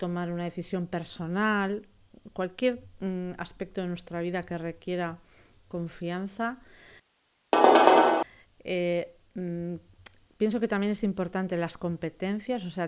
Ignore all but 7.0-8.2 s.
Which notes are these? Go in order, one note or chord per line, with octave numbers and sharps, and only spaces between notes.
E3
F#3
E3
F#3
E3